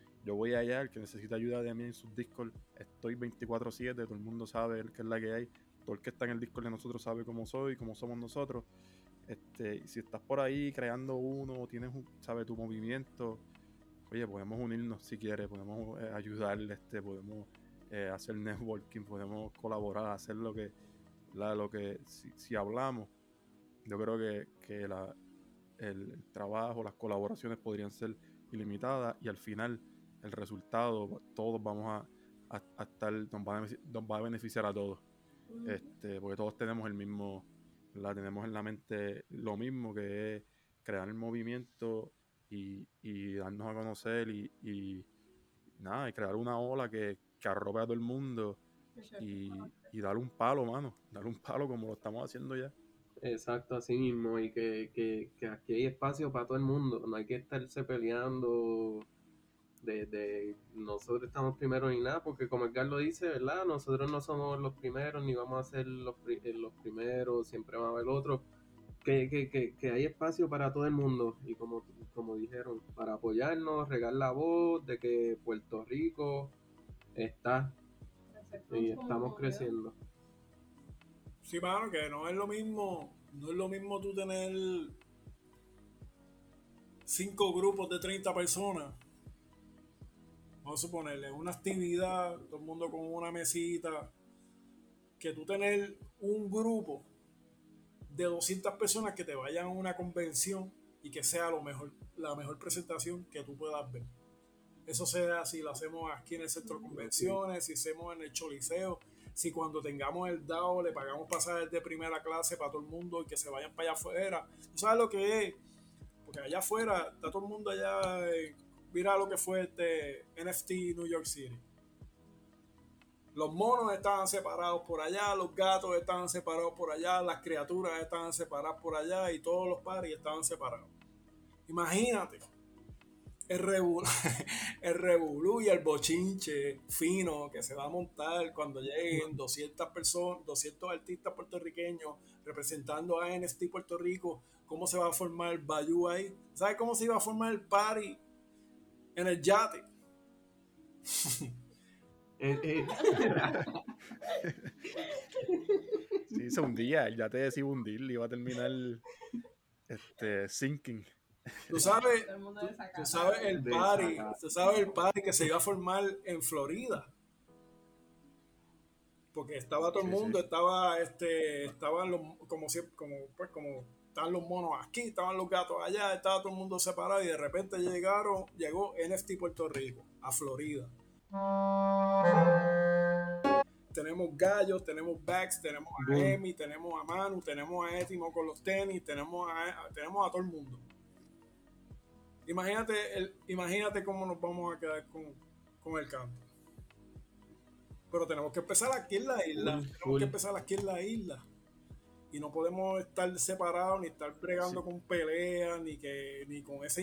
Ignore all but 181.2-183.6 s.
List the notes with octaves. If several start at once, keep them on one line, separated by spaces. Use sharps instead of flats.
G3
F3
E3
F3
C#4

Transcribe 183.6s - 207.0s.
Tenemos gallos, tenemos Bags, tenemos a Emi, tenemos a Manu, tenemos a Etimo con los tenis, tenemos a, tenemos a todo el mundo. Imagínate, el, imagínate cómo nos vamos a quedar con, con el canto. Pero tenemos que empezar aquí en la isla. Tenemos que empezar aquí en la isla. Y no podemos estar separados, ni estar bregando con peleas, ni, que, ni con ese